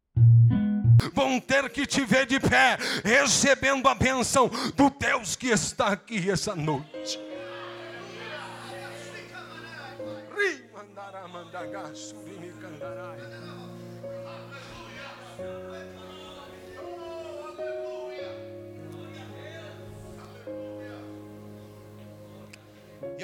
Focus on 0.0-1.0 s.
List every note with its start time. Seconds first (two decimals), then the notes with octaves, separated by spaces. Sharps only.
0.16 A#2
0.51 G#3 B3
0.84 A#2